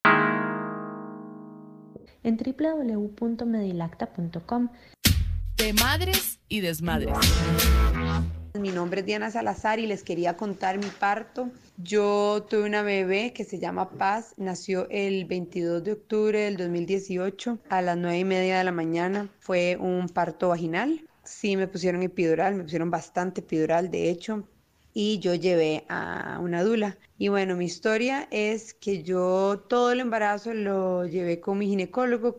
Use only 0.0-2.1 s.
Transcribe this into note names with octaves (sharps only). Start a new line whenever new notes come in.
D#3 G#3 A#3 E4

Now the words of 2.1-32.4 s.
en www.medilacta.com. De madres y desmadres. Mi nombre es Diana Salazar y les quería contar mi parto. Yo tuve una bebé que se llama Paz, nació el 22 de octubre del 2018 a las 9 y media de la mañana. Fue un parto vaginal. Sí, me pusieron epidural, me pusieron bastante epidural, de hecho, y yo llevé a una dula. Y bueno, mi historia es que yo todo el embarazo lo llevé con mi ginecólogo,